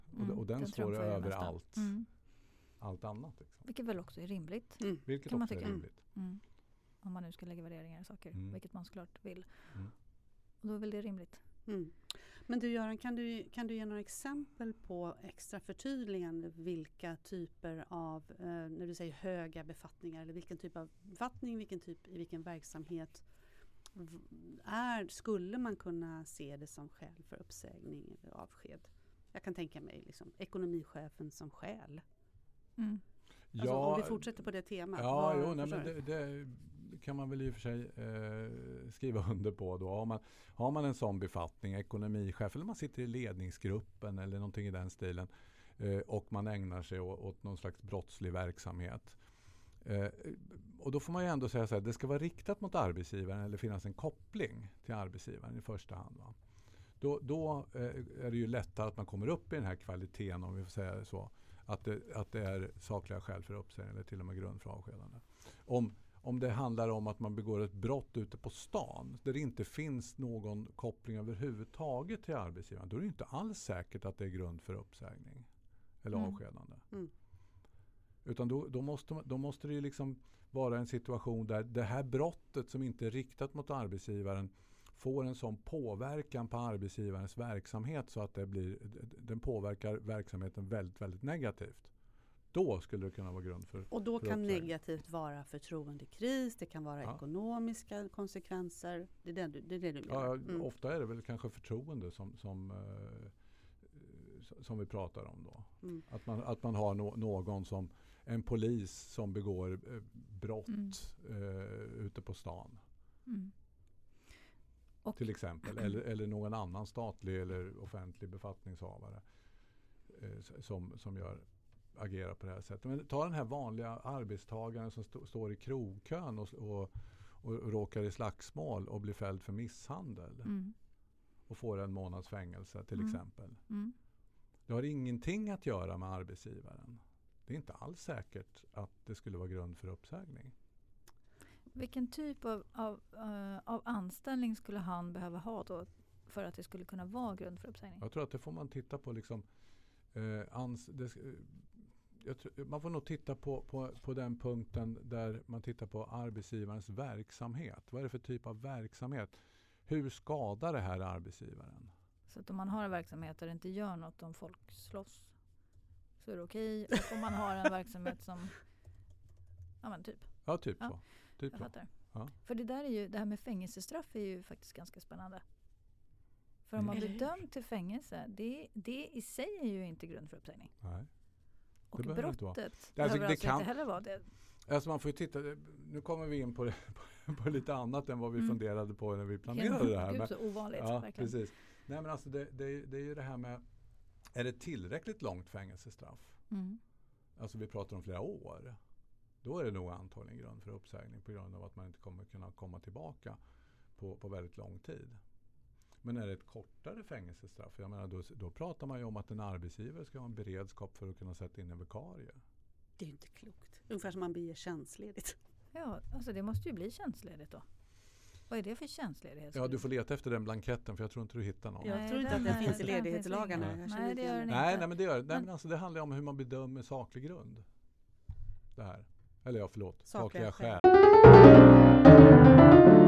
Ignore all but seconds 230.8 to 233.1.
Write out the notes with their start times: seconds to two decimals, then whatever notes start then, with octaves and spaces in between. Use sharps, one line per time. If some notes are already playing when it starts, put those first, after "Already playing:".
230.84 F#4
230.94 G4
231.03 G#4
231.13 A4
231.24 B1 B2 G#3 G#4 A#4
231.33 G4 A4
231.43 C#4 D#4
231.54 C4 D4
232.05 F1 D#2 D3 C#4 D#4
232.17 C#4 D#4
232.31 B3
232.44 C4
232.58 D4 E4
232.71 D#4 F4
232.85 D3 F#3 A3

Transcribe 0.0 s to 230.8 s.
och, Mm. och den, Den står över allt, Mm. allt annat. Liksom. Vilket väl också är rimligt. Mm. Vilket Kan man också är tycka. rimligt. Om man nu ska lägga värderingar i saker, Mm. vilket man såklart vill. Mm. Och då är väl det rimligt. Mm. Men du Göran, kan du, kan du ge några exempel på extra förtydligande vilka typer av, eh, när du säger höga befattningar, eller vilken typ av befattning, vilken typ, i vilken verksamhet är, skulle man kunna se det som skäl för uppsägning eller avsked? Jag kan tänka mig liksom, ekonomichefen som skäl. Mm. Alltså, om vi fortsätter på det temat. Ja, jo, nej, men det, det kan man väl i och för sig eh, skriva under på. Då. Har, man, har man en sån befattning, ekonomichef, eller man sitter i ledningsgruppen eller någonting i den stilen eh, och man ägnar sig åt, åt någon slags brottslig verksamhet. Eh, och då får man ju ändå säga så här, det ska vara riktat mot arbetsgivaren eller finnas en koppling till arbetsgivaren i första hand. Va? Då, då eh, är det ju lättare att man kommer upp i den här kvaliteten om vi får säga så. Att det, att det är sakliga skäl för uppsägning eller till och med grund för avskedande. Om, om det handlar om att man begår ett brott ute på stan där det inte finns någon koppling överhuvudtaget till arbetsgivaren. Då är det inte alls säkert att det är grund för uppsägning eller Mm. avskedande. Mm. Utan då, då, måste, då måste det liksom vara en situation där det här brottet som inte är riktat mot arbetsgivaren får en sån påverkan på arbetsgivarens verksamhet så att det blir, den påverkar verksamheten väldigt, väldigt negativt. Då skulle det kunna vara grund för Och då för kan uppsägning. negativt vara förtroendekris, det kan vara Ja. ekonomiska konsekvenser. Det är det du, det är det du menar? Ja, Mm. Ofta är det väl kanske förtroende som, som, eh, som vi pratar om då. Mm. Att man, att man har nå- någon som, en polis som begår eh, brott Mm. eh, ute på stan. Mm. Och, till exempel. Eller, eller någon annan statlig eller offentlig befattningshavare eh, som, som gör, agerar på det här sättet. Men ta den här vanliga arbetstagaren som sto- står i krogkön och, och, och råkar i slagsmål och blir fälld för misshandel mm. och får en månads fängelse till Mm. exempel. Mm. Det har ingenting att göra med arbetsgivaren. Det är inte alls säkert att det skulle vara grund för uppsägning. Vilken typ av, av, eh, av anställning skulle han behöva ha då för att det skulle kunna vara grund för uppsägning? Jag tror att det får man titta på. Liksom, eh, ans, det, eh, tror, man får nog titta på, på, på den punkten där man tittar på arbetsgivarens verksamhet. Vad är det för typ av verksamhet? Hur skadar det här arbetsgivaren? Så att om man har en verksamhet där det inte gör något om folk slåss så är det okej. Och om man har en verksamhet som, ja men typ, Ja, typ Ja, så. Typ jag fattar. Ja. För det där är ju, det här med fängelsestraff är ju faktiskt ganska spännande. För om man Eller blir dömd till fängelse, det, det i sig är ju inte grund för uppsägning. Nej. Och behöver det inte vara. brottet Det- alltså, behöver det alltså kan- inte heller vara det. Alltså man får ju titta, nu kommer vi in på, på lite annat än vad vi Mm. funderade på när vi planerade det här. Gud så ovanligt. Ja, verkligen. precis. Nej, men alltså det, det, det är ju det här med, är det tillräckligt långt fängelsestraff? Mm. Alltså vi pratar om flera år. Då är det nog antagligen grund för uppsägning på grund av att man inte kommer kunna komma tillbaka på, på väldigt lång tid. Men är det ett kortare fängelsestraff, jag menar, då, då pratar man ju om att en arbetsgivare ska ha en beredskap för att kunna sätta in en vikarie. Det är ju inte klokt. Ungefär som man beger tjänstledigt. Ja, alltså det måste ju bli tjänstledigt då. Vad är det för tjänstledighet? Ja, du får leta efter den blanketten för jag tror inte du hittar någon. Jag tror inte att den finns i ledighetslagarna. Nej, det gör den det. inte. Nej, nej, men det gör. Nej, Men- men alltså, det handlar om hur man bedömer saklig grund. Det här. Eller ja, förlåt. Sakliga, Sakliga skäl.